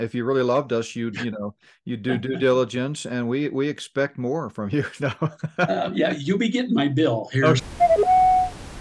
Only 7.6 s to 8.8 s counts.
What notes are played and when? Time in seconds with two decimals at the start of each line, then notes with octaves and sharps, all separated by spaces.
7.80 F5
7.89 E5
7.97 G#4
8.06 F#5